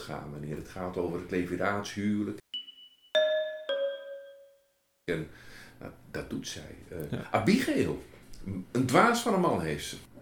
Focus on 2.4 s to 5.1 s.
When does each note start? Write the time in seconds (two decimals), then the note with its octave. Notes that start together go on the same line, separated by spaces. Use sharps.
2.54 F#7
3.15 D#5
3.69 C#5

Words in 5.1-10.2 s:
En nou, dat doet zij. Ja. Abigail, een dwaas van een man heeft ze.